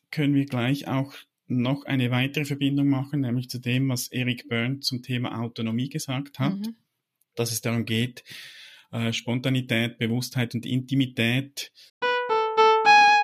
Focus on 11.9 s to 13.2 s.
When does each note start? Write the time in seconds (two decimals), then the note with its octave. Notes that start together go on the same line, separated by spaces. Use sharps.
12.02 B4
12.29 A4
12.58 A4
12.86 G#5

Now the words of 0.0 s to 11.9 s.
können wir gleich auch noch eine weitere Verbindung machen, nämlich zu dem, was Eric Byrne zum Thema Autonomie gesagt hat, mhm. dass es darum geht, äh, Spontanität, Bewusstheit und Intimität